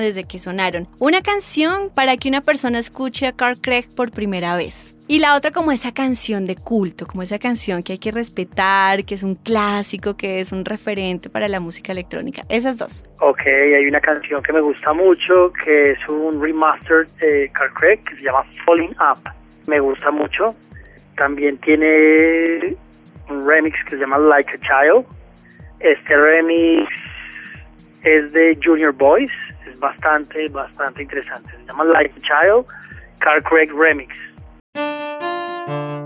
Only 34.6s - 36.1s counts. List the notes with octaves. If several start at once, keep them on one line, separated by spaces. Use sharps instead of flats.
D4
F4
D3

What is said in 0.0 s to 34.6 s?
desde que sonaron. Una canción para que una persona escuche a Carl Craig por primera vez. Y la otra como esa canción de culto, como esa canción que hay que respetar, que es un clásico, que es un referente para la música electrónica. Esas dos. Ok, hay una canción que me gusta mucho, que es un remaster de Carl Craig, que se llama Falling Up. Me gusta mucho. También tiene un remix que se llama Like a Child. Este remix es de Junior Boys, es bastante, bastante interesante. Se llama Like a Child, Carl Craig Remix